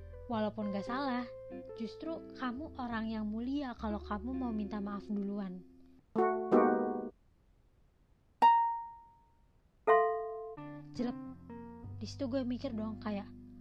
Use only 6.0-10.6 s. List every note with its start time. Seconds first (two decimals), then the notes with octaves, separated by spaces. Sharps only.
6.16 A3 F#4
6.52 G#3 A#3 B3 D#4 F#4 G4
8.42 A#5
9.87 A4 E5 F5 C6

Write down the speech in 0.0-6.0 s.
walaupun gak salah justru kamu orang yang mulia kalau kamu mau minta maaf duluan.